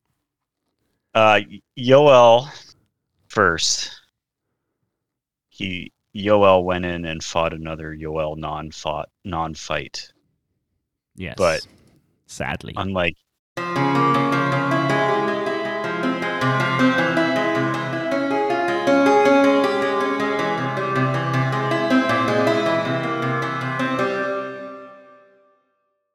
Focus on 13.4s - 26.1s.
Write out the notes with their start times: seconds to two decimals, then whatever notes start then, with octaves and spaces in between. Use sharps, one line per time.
13.57 F3
13.76 C#3
13.95 A#3
14.14 C#3
14.32 F3
14.52 C#3
14.71 E4
14.89 G#3
15.08 G4
15.28 G#3
15.46 E4
15.65 G#3
15.84 F3
16.03 C4
16.22 G#3
16.41 C3
16.60 F3
16.79 C4
16.98 E3
17.17 E4
17.36 G#3
17.55 C3
17.74 E3
17.93 E4
18.11 C#4
18.31 G#4
18.50 F4
18.68 G#3
18.87 C#4
19.06 G#4
19.25 C#4
19.44 G#3
19.64 G4
19.82 G#3
20.00 C#4
20.20 G#3
20.39 E3
20.58 C3
20.77 G3
20.95 C3
21.14 E3
21.33 C3
21.52 G#3
21.71 E4
21.90 C4
22.09 A#2
22.28 G#3
22.47 E4
22.66 E3
22.85 C3
23.03 A#3
23.22 C3
23.42 E3
23.61 C3
23.79 C4
23.99 G3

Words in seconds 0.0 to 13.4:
uh Yoel first. He Yoel went in and fought another Yoel non-fought non-fight. Yes, But- sadly, Unlike